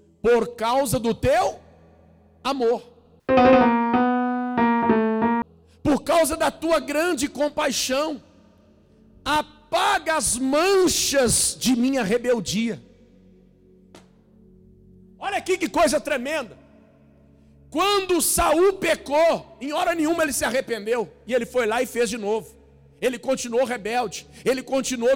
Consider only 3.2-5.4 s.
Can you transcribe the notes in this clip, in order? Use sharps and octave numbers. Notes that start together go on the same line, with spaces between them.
C4
B3
C4
B3
A#3
B3
A#3
A#3
A3
A#3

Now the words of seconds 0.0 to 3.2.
por causa do teu amor,